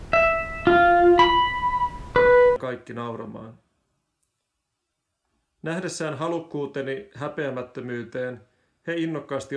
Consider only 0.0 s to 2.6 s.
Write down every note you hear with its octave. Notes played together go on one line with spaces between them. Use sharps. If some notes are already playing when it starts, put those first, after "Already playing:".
E5
F4
B5
B4